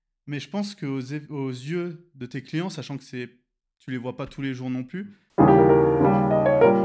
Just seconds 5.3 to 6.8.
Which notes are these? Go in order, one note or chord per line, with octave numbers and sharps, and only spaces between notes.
D#2 C#3 E3 G3 G#4
G4
A#4
A#4
D#2 C#3 G3
D#5
C#5
A#2 G3 A#4